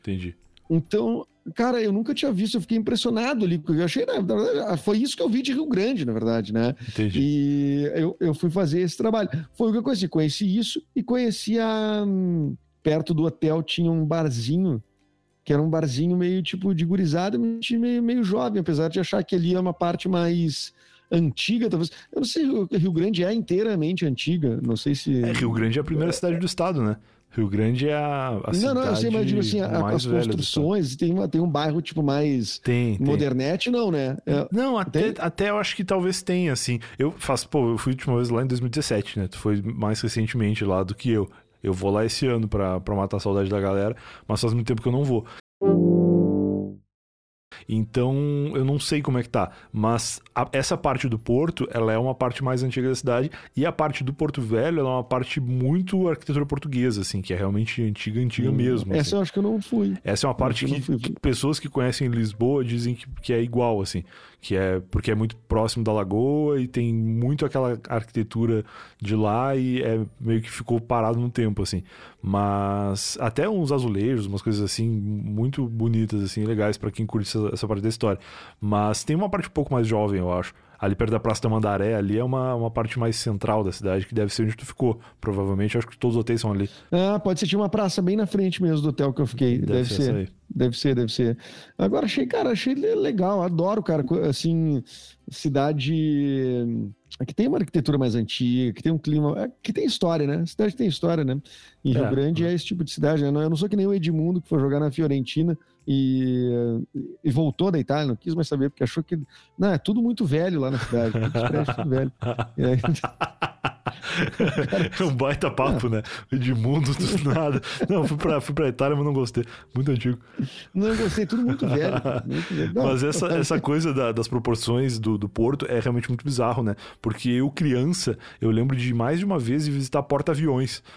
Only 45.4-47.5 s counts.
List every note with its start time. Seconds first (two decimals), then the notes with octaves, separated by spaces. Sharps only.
45.62 G1 G2 D3 F3 G3